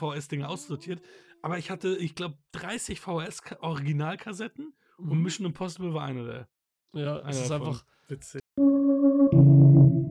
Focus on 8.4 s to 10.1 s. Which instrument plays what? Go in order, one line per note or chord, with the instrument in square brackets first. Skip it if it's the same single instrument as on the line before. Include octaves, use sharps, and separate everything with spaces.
[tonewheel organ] C#4
C#3 E3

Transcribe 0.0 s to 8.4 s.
VHS-Dinge aussortiert. Aber ich hatte, ich glaube, 30 VHS-Originalkassetten und Mhm. Mission Impossible war eine der. Ja, es einer ist davon. einfach witzig.